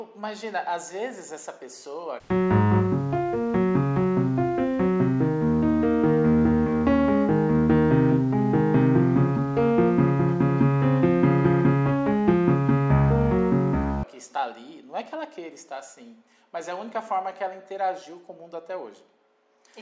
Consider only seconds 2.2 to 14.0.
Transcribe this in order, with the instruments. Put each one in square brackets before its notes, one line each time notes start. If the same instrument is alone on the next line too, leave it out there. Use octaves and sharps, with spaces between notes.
[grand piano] F#3
G#2
F#3
C#3
F4
A#3
F#3
C#3
F#3
C3
F4
C4
F#3
C3
D#3
D#2
D#4
A#3
D#3
D#2
D#3
D#2
C#4
G#3
D#3
D#2
D#3
C3
C3
G#3
D#3
C3
F3
C#3
C#3
A#3
F3
C#3
F3
C#3
C#3
C4
F3
C#3
F3
C#3
C#4
G#3
F3
C#3
C#3
C#2
A#3
F#3
C#3
C#2